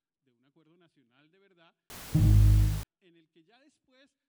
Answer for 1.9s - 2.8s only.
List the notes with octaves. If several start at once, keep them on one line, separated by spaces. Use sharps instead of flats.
G#1 D#3